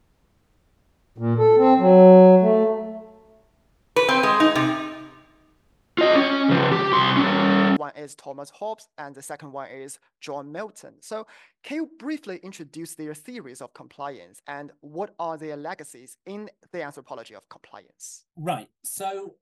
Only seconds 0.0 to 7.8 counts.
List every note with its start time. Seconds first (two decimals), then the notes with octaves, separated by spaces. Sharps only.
1.18 A#2
1.38 A4
1.58 C4
1.79 F#3
2.42 A3
3.96 B4
4.09 C4
4.23 G#3
4.40 D#4
4.55 C3
5.98 F4 D#5
6.15 C#4
6.49 C#3 F3
6.72 G4
6.93 C2 C6
7.17 G3 C#4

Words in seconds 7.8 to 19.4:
one is Thomas Hobbes, and the second one is John Milton. So, can you briefly introduce their theories of compliance and what are their legacies in the anthropology of compliance? Right. So,